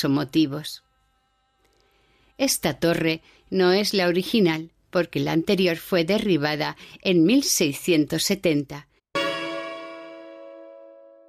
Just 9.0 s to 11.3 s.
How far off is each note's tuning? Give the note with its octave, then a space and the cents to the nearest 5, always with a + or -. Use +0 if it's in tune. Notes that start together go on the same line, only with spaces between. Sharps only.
E4 +0 A#4 +35 C#5 +0